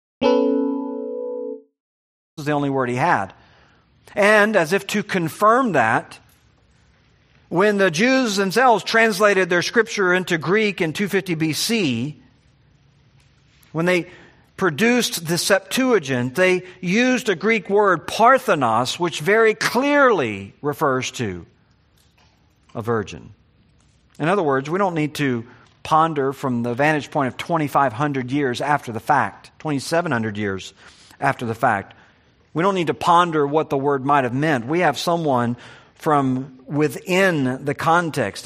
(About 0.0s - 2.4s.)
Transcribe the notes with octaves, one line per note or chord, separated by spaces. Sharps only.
B3 C#4 A4 B4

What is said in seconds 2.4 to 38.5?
was the only word he had. And as if to confirm that, when the Jews themselves translated their scripture into Greek in 250 BC, when they produced the Septuagint, they used a Greek word, parthenos, which very clearly refers to a virgin. In other words, we don't need to ponder from the vantage point of 2,500 years after the fact, 2,700 years after the fact. We don't need to ponder what the word might have meant. We have someone from within the context